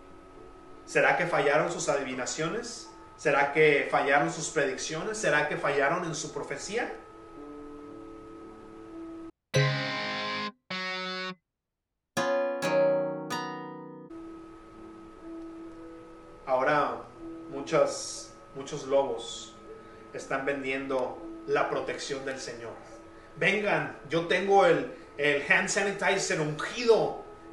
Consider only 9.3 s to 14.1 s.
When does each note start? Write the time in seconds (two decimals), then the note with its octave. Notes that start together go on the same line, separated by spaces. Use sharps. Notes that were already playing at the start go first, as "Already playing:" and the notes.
9.54 C#3 G#3 C4 C5 B6
10.71 F#3
12.17 B3 C#4 F4
12.62 D#3 F#3 C#4
13.30 B3 A#5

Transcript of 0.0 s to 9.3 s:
¿Será que fallaron sus adivinaciones? ¿Será que fallaron sus predicciones? ¿Será que fallaron en su profecía?